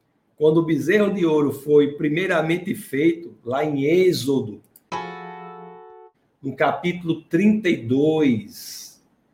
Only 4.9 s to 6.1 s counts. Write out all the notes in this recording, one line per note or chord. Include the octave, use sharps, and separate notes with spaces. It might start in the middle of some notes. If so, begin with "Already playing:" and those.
F3 F#4 G#4 A4 F5 G#5 B5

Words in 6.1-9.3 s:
no capítulo 32,